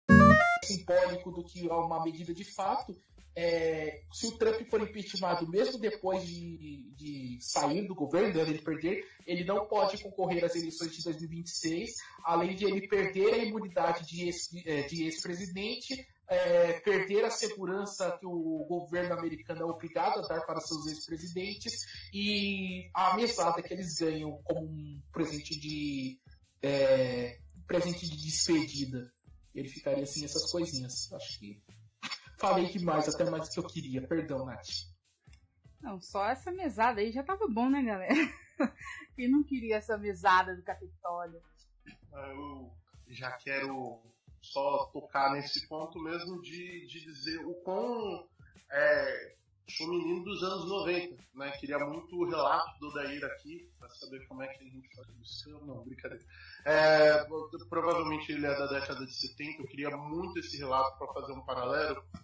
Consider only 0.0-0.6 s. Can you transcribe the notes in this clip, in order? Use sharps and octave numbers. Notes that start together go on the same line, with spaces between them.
F2 D3 G3 A#3 C#5
D5
D#5
F5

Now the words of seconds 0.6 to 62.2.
simbólico do que uma medida de fato. É, se o Trump for impeachmentado mesmo depois de, de sair do governo, de ele perder, ele não pode concorrer às eleições de 2026, além de ele perder a imunidade de é, ex-presidente, é, perder a segurança que o governo americano é obrigado a dar para seus ex-presidentes e a mesada que eles ganham como um presente de é, presente de despedida. Ele ficaria assim essas coisinhas. Acho que falei demais, até mais do que eu queria. Perdão, Nath. Não, só essa mesada aí já tava bom, né, galera? Quem não queria essa mesada do Capitólio? Eu já quero só tocar nesse ponto mesmo de, de dizer o quão é, sou menino dos anos 90, né? Queria muito o relato do Dair aqui, para saber como é que a gente faz isso. Não, brincadeira. É, provavelmente ele é da década de 70, eu queria muito esse relato para fazer um paralelo